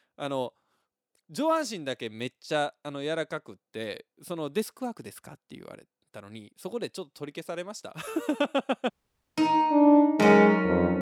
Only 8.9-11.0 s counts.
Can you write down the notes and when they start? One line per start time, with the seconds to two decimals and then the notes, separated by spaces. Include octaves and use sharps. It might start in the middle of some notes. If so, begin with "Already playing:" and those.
9.37 D#4
9.71 D4
10.20 F#2 G#3 C#4
10.65 F2